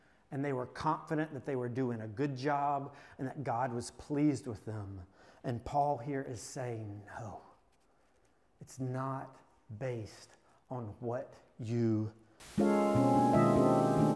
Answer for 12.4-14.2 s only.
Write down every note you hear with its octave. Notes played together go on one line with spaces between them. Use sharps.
G#3 C#4 F4 A4 C#5 F5
B2 C4 C#4
A#3 D4
B2 D#3 G#3 F4 D#5 E5
C4 C#4 G4 A4
D#3 A3 D4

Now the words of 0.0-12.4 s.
And they were confident that they were doing a good job and that God was pleased with them. And Paul here is saying, no, it's not based on what you